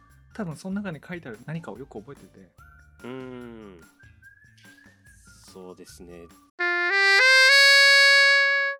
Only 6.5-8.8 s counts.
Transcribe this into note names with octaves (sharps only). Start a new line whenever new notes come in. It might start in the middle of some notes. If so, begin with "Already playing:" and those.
F4
G4
C5
C#5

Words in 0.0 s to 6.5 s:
多分その中に書いてある何かをよく覚えてて、うーん。そうですね